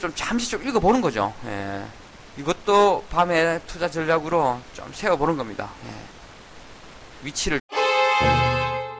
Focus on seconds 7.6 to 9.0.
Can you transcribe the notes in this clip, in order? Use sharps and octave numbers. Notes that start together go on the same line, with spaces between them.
G#4 A4 C5
D#2 B2 G6